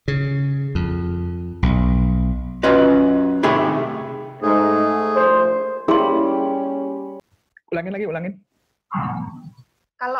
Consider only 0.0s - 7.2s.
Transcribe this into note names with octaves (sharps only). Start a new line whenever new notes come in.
C#3
F2
B1
F#3 C#4 F4 B4 D#5
C3 D#3 A3 G4 G#4 B5
G#2 A3 G#4
A#1 C5
G3 A#3 C#4 E4 G4 G#4 C#5 C6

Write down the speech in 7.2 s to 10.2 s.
Ulangin lagi, ulangin. Kalau